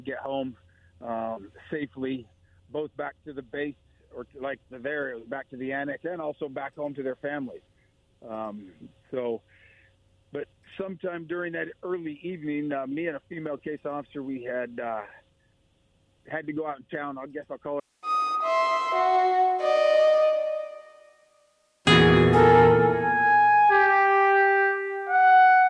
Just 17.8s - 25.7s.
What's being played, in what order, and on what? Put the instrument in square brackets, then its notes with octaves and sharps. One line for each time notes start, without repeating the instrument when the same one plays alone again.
[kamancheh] D#6
E5 C6
F#4
D5 D#5
[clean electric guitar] E2 A#2 E3 [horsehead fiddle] F#4 [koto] G#4
[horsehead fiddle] A4 A#4 [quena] G#5
[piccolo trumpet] G#5
G4
F#5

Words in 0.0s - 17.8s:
get home um, safely, both back to the base or like the there, back to the annex, and also back home to their families. Um, so, but sometime during that early evening, uh, me and a female case officer, we had uh, had to go out in town. I guess I'll call